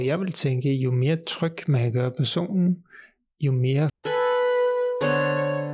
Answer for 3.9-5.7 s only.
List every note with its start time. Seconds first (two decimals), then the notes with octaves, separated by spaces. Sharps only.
4.05 A4 B4 G#5 B5
5.01 D3 B3 C5 C#5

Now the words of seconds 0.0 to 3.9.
jeg vil tænke, jo mere tryg man kan gøre personen, jo mere